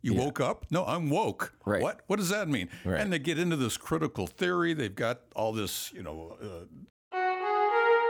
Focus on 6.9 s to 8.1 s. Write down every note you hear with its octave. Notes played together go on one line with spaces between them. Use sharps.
F#4
G#4
A#4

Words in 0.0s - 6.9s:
You woke up? No, I'm woke. Right. What? What does that mean?" Right. And they get into this critical theory. They've got all this, you know, uh,